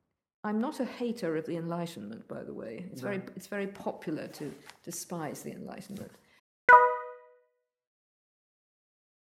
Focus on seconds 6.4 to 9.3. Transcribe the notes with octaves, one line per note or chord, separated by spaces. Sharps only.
B4 D#5